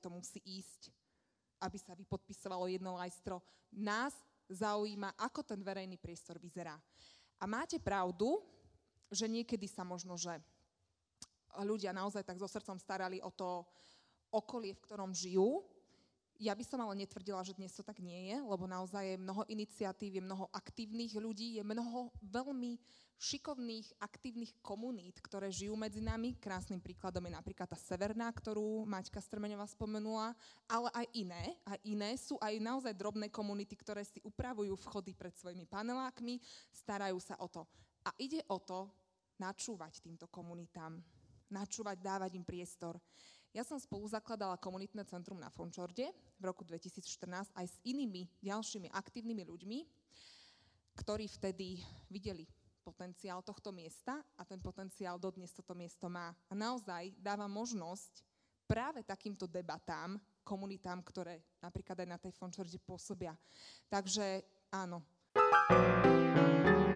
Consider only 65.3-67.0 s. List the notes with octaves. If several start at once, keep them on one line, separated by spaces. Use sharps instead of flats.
G#4 B4 A5 D#6 E6
G#5 D6 E6 F6 G6
A#1 F#3 B4 C5 D6
E3 C4 G4
D3 E3 C#4
D#2 F#3 G3 G#4 A6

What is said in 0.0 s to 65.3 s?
to musí ísť, aby sa vypodpisovalo jedno lajstro. Nás zaujíma, ako ten verejný priestor vyzerá. A máte pravdu, že niekedy sa možno, že ľudia naozaj tak so srdcom starali o to okolie, v ktorom žijú, ja by som ale netvrdila, že dnes to tak nie je, lebo naozaj je mnoho iniciatív, je mnoho aktívnych ľudí, je mnoho veľmi šikovných, aktívnych komunít, ktoré žijú medzi nami. Krásnym príkladom je napríklad tá Severná, ktorú Maťka Strmeňová spomenula, ale aj iné. A iné sú aj naozaj drobné komunity, ktoré si upravujú vchody pred svojimi panelákmi, starajú sa o to. A ide o to načúvať týmto komunitám, načúvať, dávať im priestor. Ja som spolu zakladala komunitné centrum na Fončorde v roku 2014 aj s inými ďalšími aktívnymi ľuďmi, ktorí vtedy videli potenciál tohto miesta a ten potenciál dodnes toto miesto má. A naozaj dáva možnosť práve takýmto debatám komunitám, ktoré napríklad aj na tej Fončorde pôsobia. Takže áno,